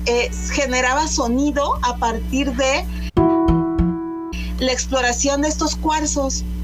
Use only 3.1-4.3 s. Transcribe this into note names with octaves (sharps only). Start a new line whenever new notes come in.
E3 E4 F#4
E3
F3